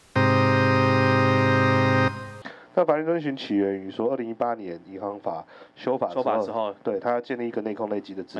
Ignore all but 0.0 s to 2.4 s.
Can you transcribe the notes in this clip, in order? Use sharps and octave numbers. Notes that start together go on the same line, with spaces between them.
G#2 C3 G4 C5 A#5 D#6